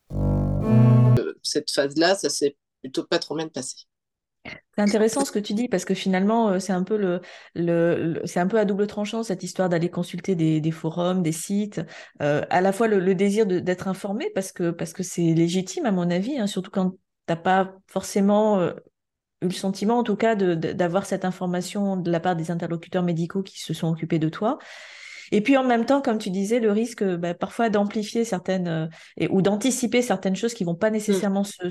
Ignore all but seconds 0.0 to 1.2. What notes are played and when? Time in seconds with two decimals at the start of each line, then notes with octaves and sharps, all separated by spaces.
0.13 G1
0.64 B2 A3